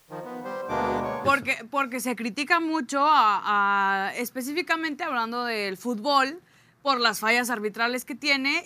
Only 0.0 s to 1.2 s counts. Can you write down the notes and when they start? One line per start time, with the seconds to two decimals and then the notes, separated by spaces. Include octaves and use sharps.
0.10 D#3 F3
0.24 B3
0.44 G3 C5
0.69 D2 B2 G#3 A#3 D4 D6
1.03 C#5